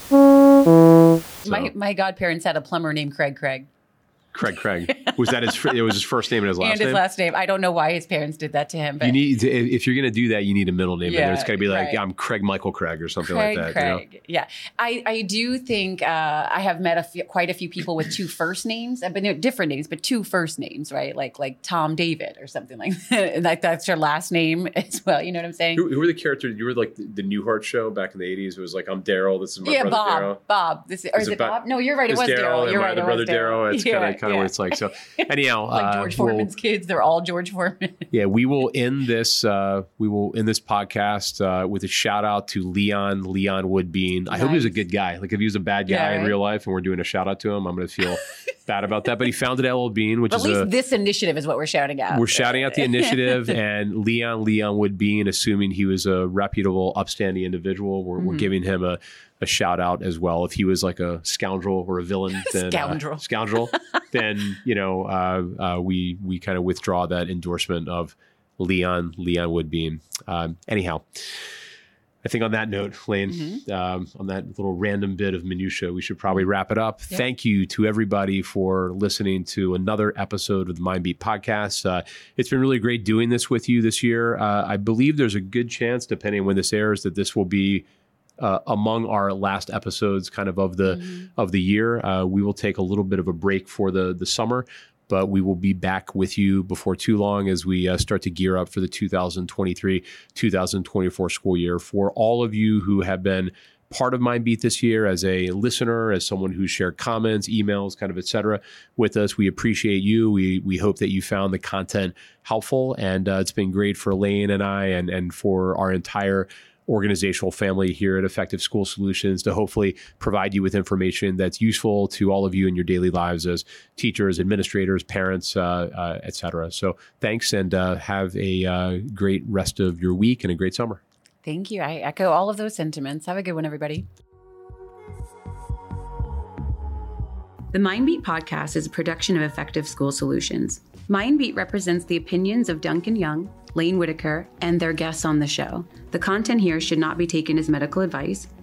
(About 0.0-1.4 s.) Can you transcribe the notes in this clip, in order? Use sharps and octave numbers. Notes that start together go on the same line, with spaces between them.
C#4
E3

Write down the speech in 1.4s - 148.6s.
So. my, my godparents had a plumber named Craig Craig. Craig Craig was that his it was his first name and his last name? and his name. last name. I don't know why his parents did that to him, but you need to, if you're going to do that, you need a middle name in there. Yeah, It's got to be like right. I'm Craig Michael Craig or something Craig, like that. you know? Craig. Yeah, I, I do think uh, I have met a few, quite a few people with two first names, but they're different names, but two first names, right? Like like Tom David or something like that. like that's your last name as well. You know what I'm saying? Who, who were the characters? You were like the, the Newhart show back in the '80s. It was like I'm Daryl. This is my yeah, brother Bob. Daryl. Bob. This or Is is, it it Bob- Bob? No, you're right. It It's was Daryl. You're right. other brother was Daryl. It's kind Yeah, of kind of yeah. what it's like. So anyhow, like uh, George we'll- Foreman's kids. They're all George Foreman. yeah, we will end this. Uh, we will end this podcast uh, with a shout out to Leon Leonwood Bean. I hope he was a good guy. Like if he was a bad guy Yeah, in real life, and we're doing a shout out to him, I'm going to feel bad about that. But he founded LL Bean, which But is at least a this initiative is what we're shouting out. We're shouting out the initiative and Leon Leonwood Bean, assuming he was a reputable, upstanding individual. We're, Mm-hmm. we're giving him a, a shout out as well. If he was like a scoundrel or a villain, then uh, Scoundrel. scoundrel, then you know uh, uh, we we kind of withdraw that endorsement of Leon Leonwood Bean. Um, anyhow. I think on that note, Laine, Mm-hmm. um, on that little random bit of minutia, we should probably wrap it up. Yeah. Thank you to everybody for listening to another episode of the Mindbeat podcast. Uh, it's been really great doing this with you this year. Uh, I believe there's a good chance, depending on when this airs, that this will be uh, among our last episodes, kind of of the of the year. Uh, we will take a little bit of a break for the the summer, but we will be back with you before too long as we uh, start to gear up for the 2023 2024 school year. For all of you who have been part of Mindbeat this year, as a listener, as someone who shared comments, emails, kind of et cetera, with us. We appreciate you. We we hope that you found the content helpful, and uh, it's been great for Laine and I, and and for our entire organizational family here at Effective School Solutions to hopefully provide you with information that's useful to all of you in your daily lives as teachers, administrators, parents, uh, uh, et cetera. So thanks and uh, have a uh, great rest of your week and a great summer. Thank you. I echo all of those sentiments. Have a good one, everybody. The Mindbeat podcast is a production of Effective School Solutions. Mindbeat represents the opinions of Duncan Young, Laine Whitaker, and their guests on the show. The content here should not be taken as medical advice.